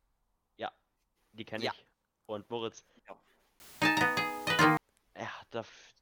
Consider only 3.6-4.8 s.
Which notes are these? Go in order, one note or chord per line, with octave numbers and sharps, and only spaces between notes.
D#4 G#5 A5
B3 A#5
G#4
B4 D#5
D#3 A#3 D#4 F4